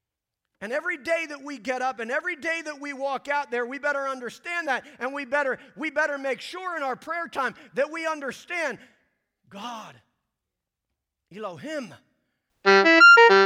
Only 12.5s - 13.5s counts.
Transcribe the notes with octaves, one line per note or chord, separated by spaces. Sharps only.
G3
E4
F6
A#4
G3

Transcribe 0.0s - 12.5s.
And every day that we get up and every day that we walk out there, we better understand that. And we better, we better make sure in our prayer time that we understand God, Elohim.